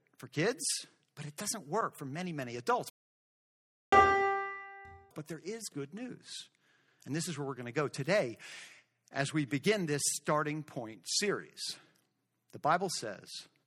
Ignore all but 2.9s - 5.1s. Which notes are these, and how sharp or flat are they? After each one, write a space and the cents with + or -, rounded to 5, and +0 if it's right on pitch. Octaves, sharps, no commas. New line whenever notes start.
G4 +5